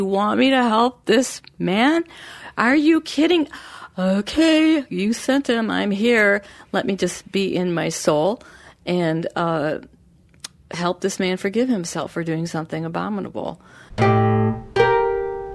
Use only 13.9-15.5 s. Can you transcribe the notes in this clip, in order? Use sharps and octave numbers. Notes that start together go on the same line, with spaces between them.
A2 G4
G4 A#4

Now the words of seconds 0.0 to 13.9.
want me to help this man? Are you kidding? Okay, you sent him. I'm here. Let me just be in my soul and uh, help this man forgive himself for doing something abominable.